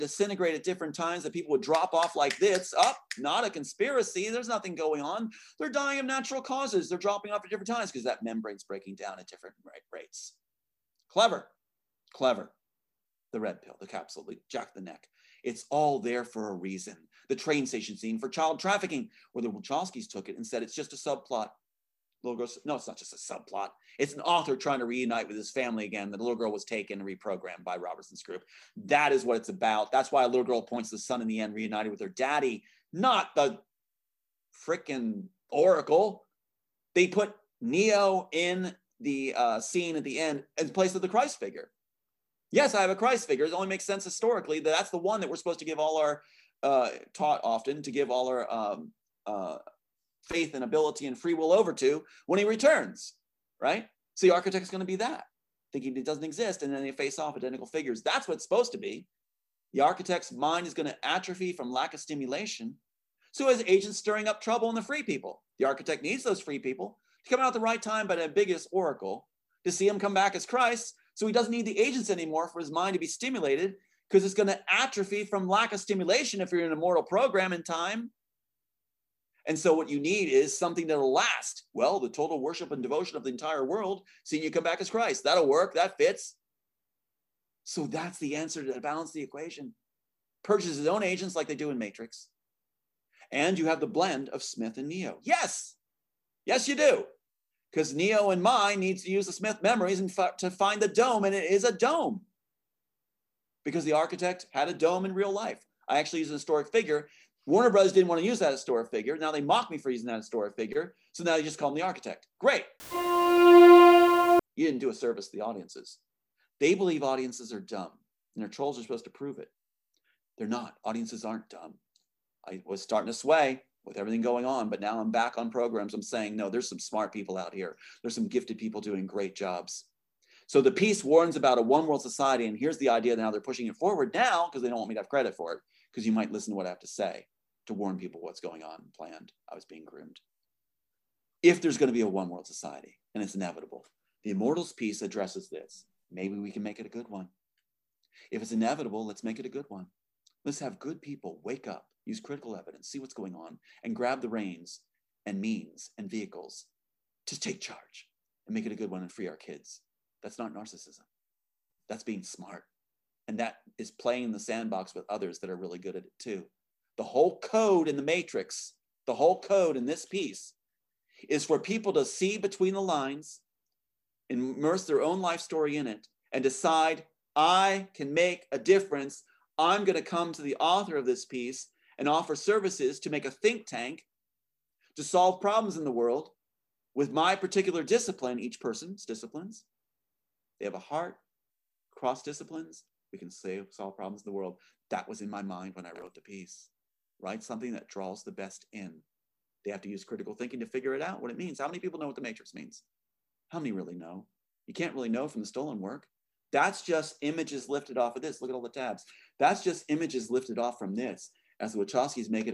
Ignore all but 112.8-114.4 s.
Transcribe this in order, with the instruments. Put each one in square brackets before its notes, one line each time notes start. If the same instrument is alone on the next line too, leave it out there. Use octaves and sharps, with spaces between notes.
[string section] F4